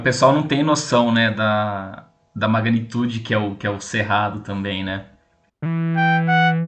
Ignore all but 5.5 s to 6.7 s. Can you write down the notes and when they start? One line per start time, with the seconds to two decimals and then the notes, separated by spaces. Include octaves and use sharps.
5.62 D3
5.66 E3
5.97 G5
6.28 F#5